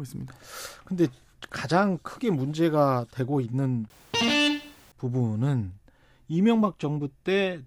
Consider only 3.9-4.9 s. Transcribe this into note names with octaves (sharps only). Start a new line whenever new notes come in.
A#4
A#3
D4